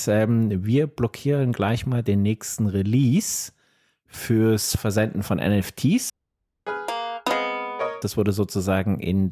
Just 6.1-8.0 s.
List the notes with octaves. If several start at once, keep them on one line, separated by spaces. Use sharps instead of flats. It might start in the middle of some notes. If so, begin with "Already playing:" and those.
G#4 B4 F6
A#3
G#3 B3 C4 B4 F5
A#4 C#5 D#5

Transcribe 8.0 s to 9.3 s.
Das wurde sozusagen in